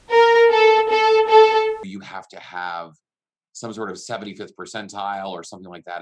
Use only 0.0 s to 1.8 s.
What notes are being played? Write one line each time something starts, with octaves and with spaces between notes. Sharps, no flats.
A#4
A4
A4
A4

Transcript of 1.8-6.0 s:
you have to have some sort of 75th percentile or something like that